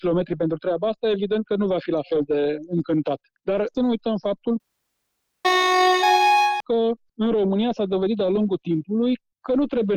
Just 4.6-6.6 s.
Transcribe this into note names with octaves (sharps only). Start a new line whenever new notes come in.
F#4
G#5